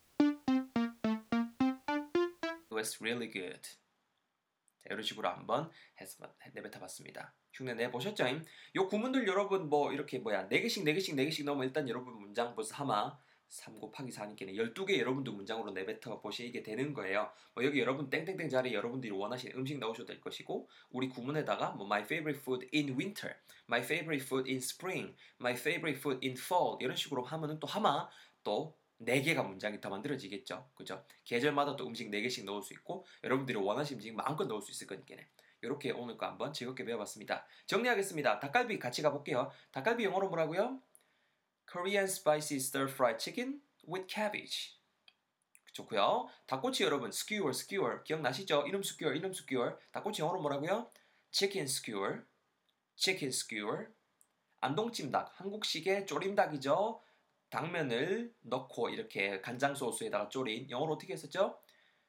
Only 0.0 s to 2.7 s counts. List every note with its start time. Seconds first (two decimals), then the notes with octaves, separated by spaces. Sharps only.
0.20 D4
0.48 C4
0.76 A#3
1.04 A3
1.32 A#3
1.60 C4
1.88 D4
2.15 F4
2.43 E4